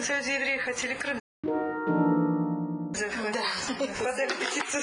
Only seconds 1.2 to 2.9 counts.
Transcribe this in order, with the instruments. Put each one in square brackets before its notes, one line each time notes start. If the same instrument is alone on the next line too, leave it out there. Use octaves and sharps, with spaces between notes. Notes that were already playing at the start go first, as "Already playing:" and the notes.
[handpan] D#4 F#4 A#4
E3 F3 A#3 D4 D#4 A4